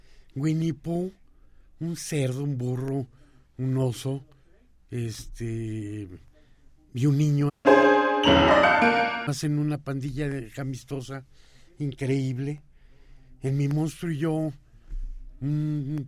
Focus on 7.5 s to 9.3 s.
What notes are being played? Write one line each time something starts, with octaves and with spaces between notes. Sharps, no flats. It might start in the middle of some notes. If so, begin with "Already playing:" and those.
C#4 D4 G#4 C5 G#5
B1 E2 C#4 A#5 F7 F#7
D5 D#5
F5 A5 F#6 G6 C#7
A#3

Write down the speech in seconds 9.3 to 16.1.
hacen una pandilla de amistosa increíble. En mi monstruo y yo, un,